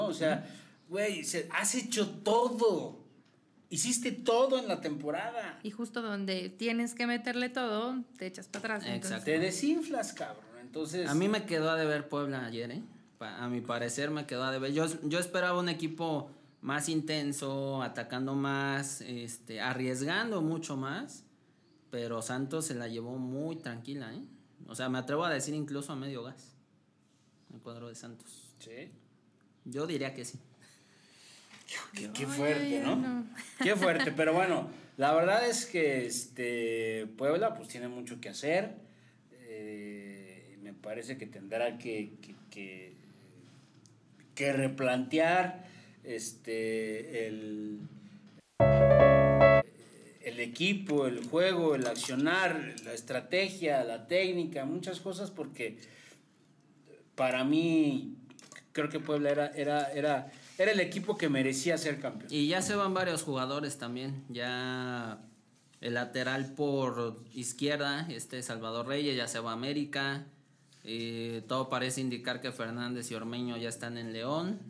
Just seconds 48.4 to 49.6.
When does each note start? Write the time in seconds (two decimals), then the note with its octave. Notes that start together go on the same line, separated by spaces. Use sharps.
48.60 C#2 C#5 E5
48.81 C#5
48.90 D5
48.99 C#3 C#5 E5
49.41 C#5 E5